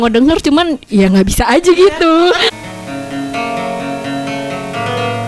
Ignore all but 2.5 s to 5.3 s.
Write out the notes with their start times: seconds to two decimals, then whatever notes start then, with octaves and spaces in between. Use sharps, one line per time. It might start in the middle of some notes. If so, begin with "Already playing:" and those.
Already playing: A2 A3 D#4
2.64 F#3
2.87 C#3
3.11 C#3
3.34 A3 A#3
3.57 F#3
3.80 C#3
4.04 C#3
4.27 A3
4.50 F#3
4.73 A2 A#3
4.86 B3
4.97 A2 A#3